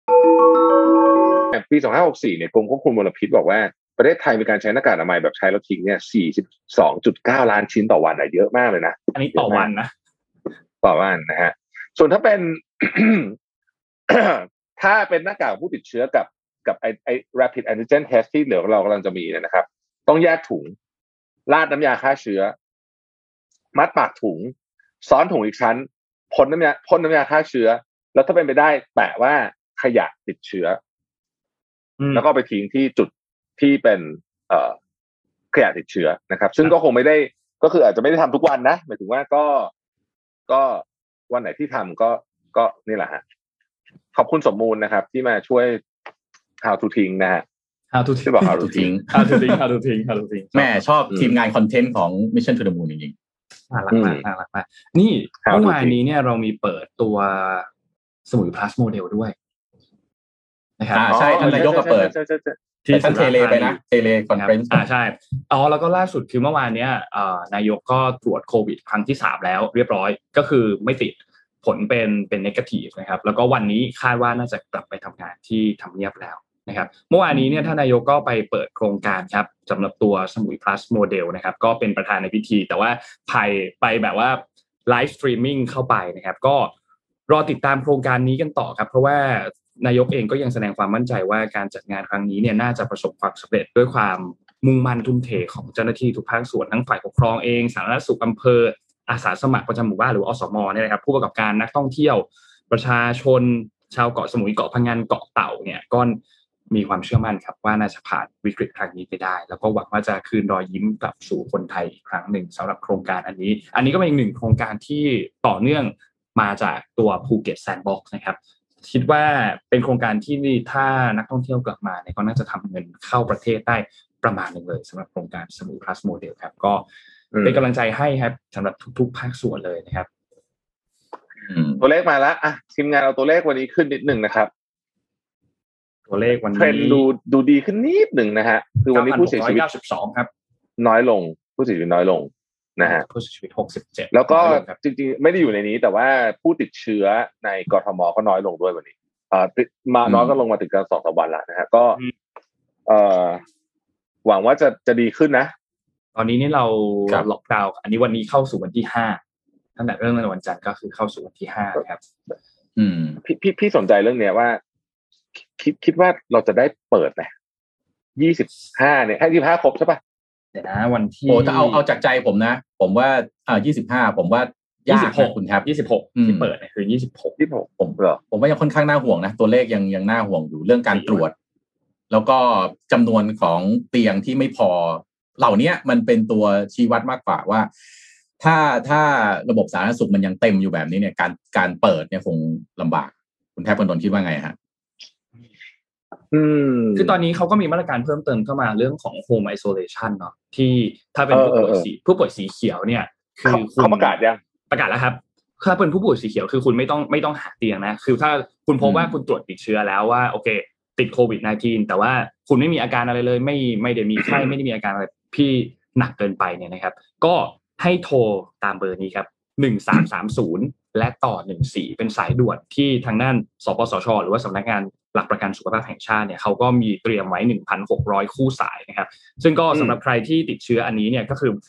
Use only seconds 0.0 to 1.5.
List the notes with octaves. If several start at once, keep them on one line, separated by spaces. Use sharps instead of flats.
B4 A5
E4 A5
B4 C#6
E4 E6
C#5 C#6
E4 B5
A5
C#5
C#6
F#4 A5
B5
C#5
C#6